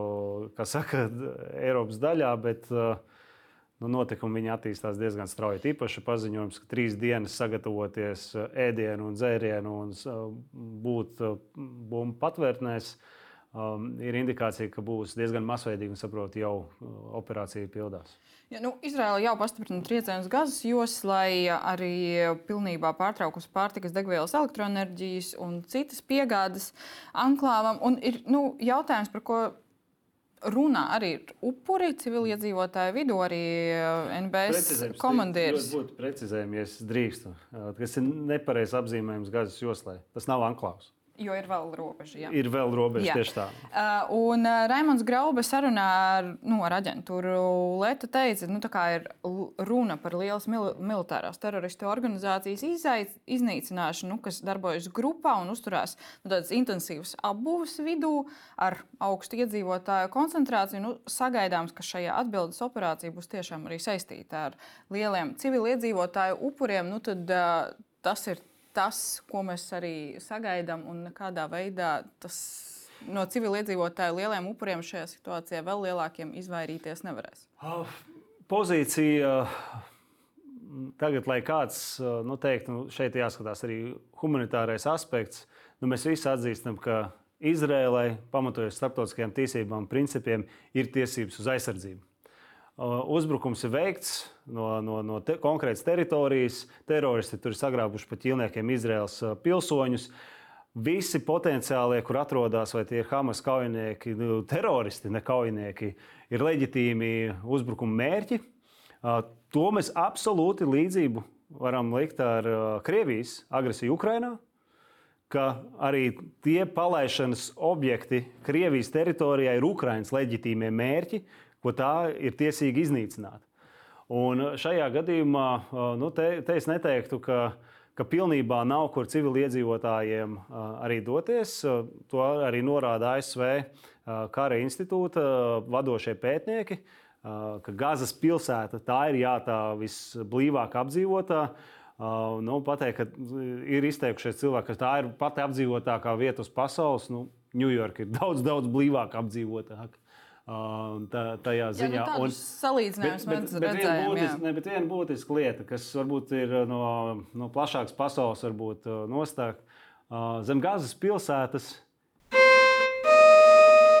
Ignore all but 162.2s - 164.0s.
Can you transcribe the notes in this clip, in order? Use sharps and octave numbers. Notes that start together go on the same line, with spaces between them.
C5
D#5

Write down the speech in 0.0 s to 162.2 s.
kā saka, Eiropas daļā, bet uh, nu, notikumi attīstās diezgan strauji. Tīpaši paziņojums, ka trīs dienas sagatavoties eh, ēdienu un dzērienu un eh, būt eh, bumbu patvērtnēs. Um, ir indikācija, ka būs diezgan masveidīgi un saprotu, jau operācija pildās. Ja, nu, Izraela jau pastiprina triecienus gazas joslas, lai arī pilnībā pārtraukusi pārtikas degvielas, elektroenerģijas un citas piegādes anklāvam. Un ir nu, jautājums, par ko runā arī upuri civiliedzīvotāju vidū, arī eh, NBS komandieris. Tas būtu precizējumi, ja es drīkstu. Tas ir nepareizs apzīmējums Gazas joslai. Tas nav anklāvs. Jo ir vēl robeža. Jā. Ir vēl robeža, Jā. tieši tā. Uh, un uh, Raimons Graube sarunā ar, nu, ar aģentūru Lietu teica, nu, ka ir l- runa par lielas mil militārās teroristu organizācijas izaic, iznīcināšanu, nu, kas darbojas grupā un uzturās nu, tādas intensīvas apbūves vidū ar augstu iedzīvotāju koncentrāciju. Nu, sagaidāms, ka šajā atbildes operācija būs tiešām arī saistīta ar lieliem civiliedzīvotāju upuriem. Nu, tad, uh, tas ir tas, ko mēs arī sagaidām, un kādā veidā tas no civiliedzīvotāju lieliem upuriem šajā situācijā vēl lielākiem izvairīties nevarēs. Pozīcija tagad, lai kāds nu, teikt, nu, šeit jāskatās arī humanitārais aspekts, nu, mēs visi atzīstam, ka Izrēlai, pamatojoties starptautiskajām tiesībām principiem, ir tiesības uz aizsardzību. Uh, Uzbrukums ir veikts no, no, no te, konkrētas teritorijas. Teroristi tur ir sagrābuši pa ķīlniekiem Izraels uh, pilsoņus. Visi potenciālie, kur atrodas, vai tie ir Hamas kaujinieki, nu, teroristi, ne kaujinieki, ir leģitīmi uzbrukuma mērķi. Uh, To mēs absolūti līdzību varam likt ar Krievijas agresiju Ukrajinā ka arī tie palaišanas objekti Krievijas teritorijā ir Ukraiņas leģitīmie mērķi, ko tā ir tiesīga iznīcināt. Un šajā gadījumā nu, te, te es neteiktu, ka, ka pilnībā nav kur civiliedzīvotājiem arī doties. To arī norāda ASV Kara institūta vadošie pētnieki, ka Gazas pilsēta tā ir jā, tā visblīvāk apdzīvotā. Uh, nu, pateikt, ka ir izteikušies cilvēki, ka tā ir pati apdzīvotākā vieta uz pasaules. Nu, Ņujorka ir daudz, daudz blīvāk apdzīvotāka. Uh, tā, tajā ziņā. Jā, nu, salīdzinājums bet, bet, bet, viena būtiska, ne, bet viena būtiska lieta, kas varbūt ir no, no plašākas pasaules, varbūt nostāk, uh, zem Gāzes pilsētas